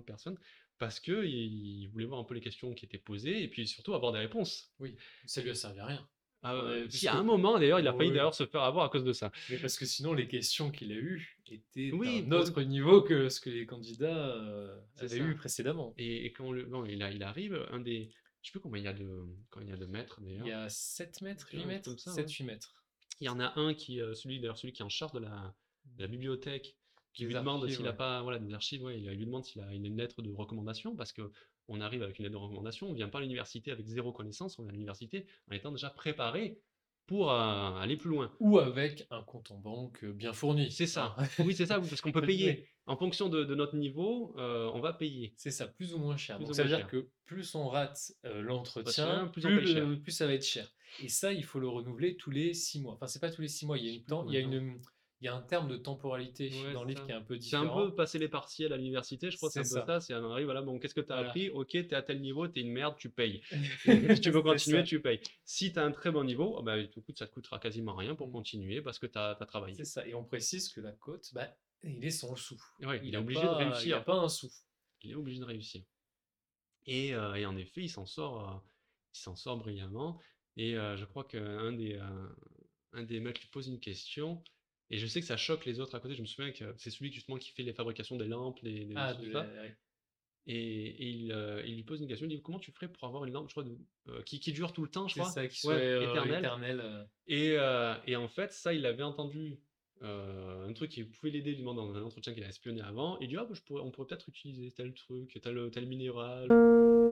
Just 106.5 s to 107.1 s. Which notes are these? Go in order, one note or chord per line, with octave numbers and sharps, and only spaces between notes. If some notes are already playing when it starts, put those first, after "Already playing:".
Already playing: A#3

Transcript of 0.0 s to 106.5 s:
personnes, parce que il voulait voir un peu les questions qui étaient posées et puis surtout avoir des réponses. Oui, ça lui a servi à rien. Ah, y a un moment, d'ailleurs, il a failli d'ailleurs se faire avoir à cause de ça. Mais parce que sinon, les questions qu'il a eues étaient d'un autre niveau que ce que les candidats euh, avaient eu précédemment. Et, quand le, bon, il, a, il arrive, un des. Je sais plus combien il y a de, quand il y a de mètres d'ailleurs. Il y a 7 mètres, 8 mètres 7, 8 mètres. Il y en a un qui, euh, celui d'ailleurs, celui qui est en charge de la, de la bibliothèque, qui lui demande s'il n'a pas voilà, des archives, ouais, il lui demande s'il a une lettre de recommandation, parce que on arrive avec une lettre de recommandation, on vient pas à l'université avec zéro connaissance, on vient à l'université en étant déjà préparé pour euh, aller plus loin. Ou avec un compte en banque bien fourni. C'est ça. Ah. oui, c'est ça, parce qu'on peut payer. En fonction de, notre niveau, euh, on va payer. C'est ça, plus ou moins cher. Donc ça veut dire que plus on rate euh, l'entretien, plus, plus, ça va être cher. Et ça, il faut le renouveler tous les six mois. Enfin, c'est pas tous les six mois, il y a, une temps, il y a une, il y a un terme de temporalité dans le livre qui est un peu différent. C'est un peu passer les partiels à l'université, je crois que c'est un peu ça. C'est un arrive, voilà, bon, qu'est-ce que tu as appris? Ok, tu es à tel niveau, tu es une merde, tu payes. si tu veux continuer, tu payes. Si tu as un très bon niveau, oh, bah, ça te coûtera quasiment rien pour mm. continuer parce que tu as, travaillé. C'est ça. Et on précise que la côte, bah, il est sans sou. il, est obligé de réussir. Il n'y a pas un sou. Il est obligé de réussir. Et, euh, et en effet, il s'en sort, euh, il s'en sort brillamment. Et euh, je crois qu'un des, un des mecs lui pose une question et je sais que ça choque les autres à côté. Je me souviens que c'est celui justement qui fait les fabrications des lampes, des, des ah, Et, il, euh, il, lui pose une question, il dit comment tu ferais pour avoir une lampe, je crois, euh, qui, qui, dure tout le temps, je crois? Ça, qui soit euh, éternelle. Et, et, en fait, ça, il avait entendu un truc qui pouvait l'aider, lui dans un entretien qu'il a espionné avant. Il dit ah, bah, je pourrais, on pourrait peut-être utiliser tel truc, tel, tel minéral